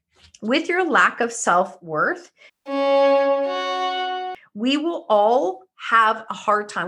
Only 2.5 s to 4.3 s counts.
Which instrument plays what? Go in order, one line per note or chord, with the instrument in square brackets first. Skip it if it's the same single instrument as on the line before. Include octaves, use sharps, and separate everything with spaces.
[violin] C#4
F#4